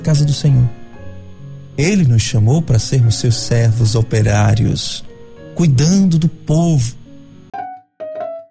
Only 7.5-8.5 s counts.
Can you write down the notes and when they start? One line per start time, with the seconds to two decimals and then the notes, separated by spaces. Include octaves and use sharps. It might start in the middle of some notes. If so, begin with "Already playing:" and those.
7.54 G5
7.58 F#5
8.00 D#5
8.15 D#5
8.20 E5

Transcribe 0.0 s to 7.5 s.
casa do Senhor. Ele nos chamou para sermos seus servos operários, cuidando do povo